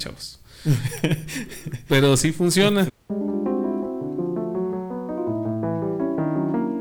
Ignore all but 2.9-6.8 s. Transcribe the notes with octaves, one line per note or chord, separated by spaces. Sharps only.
G3 G#3
D4
G3
F4
C4 F#4
E4
C4
D3
F3 F4
A3
F#3 F#4
F#3
B3
D#4
F4
A2 E4
A2
E3
G3
C#4 E4
D#3 D4
F#3 C#4
A#3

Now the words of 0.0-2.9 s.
chavos. Pero sí funciona.